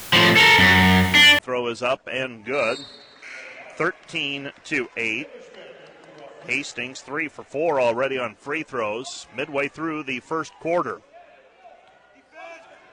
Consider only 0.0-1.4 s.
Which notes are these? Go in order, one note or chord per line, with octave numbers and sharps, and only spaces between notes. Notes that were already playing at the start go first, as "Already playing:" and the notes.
A2 F3
A4 A#4
F#2
D4